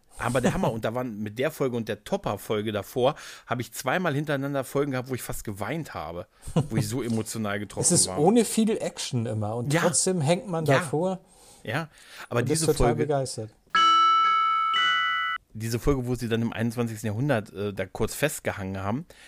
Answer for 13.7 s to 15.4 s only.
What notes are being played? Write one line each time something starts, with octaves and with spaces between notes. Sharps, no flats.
E6 G#6 C#7 F#7
D#6 G#6 C#7
F#6 B6 F#7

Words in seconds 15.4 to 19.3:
diese Folge, wo sie dann im 21. Jahrhundert äh, da kurz festgehangen haben,